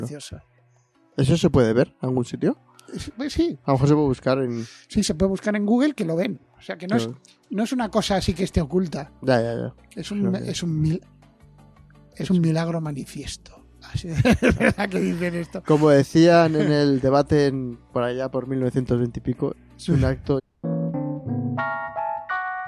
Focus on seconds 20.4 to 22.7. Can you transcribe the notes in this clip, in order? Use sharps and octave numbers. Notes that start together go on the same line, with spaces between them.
E3 A#3 C#4 C#5
D3 C4 D4
A2 C#3 A#3 B3
E5 G#5 A#5 C#6 F6 A#6
E5 G#5 A5
F#5 C#6 D6 F#6 A#6